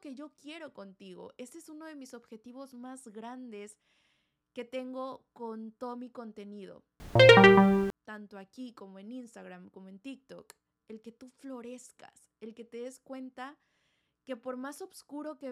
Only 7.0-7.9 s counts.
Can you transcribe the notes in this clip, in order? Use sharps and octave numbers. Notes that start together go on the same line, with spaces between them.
A#2 C5
A#4
G3
G4
G3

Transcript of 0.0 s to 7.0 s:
que yo quiero contigo. Este es uno de mis objetivos más grandes que tengo con todo mi contenido,